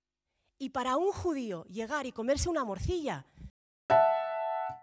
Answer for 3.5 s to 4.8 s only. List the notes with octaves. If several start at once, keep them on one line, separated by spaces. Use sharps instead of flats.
E5 F#5 A5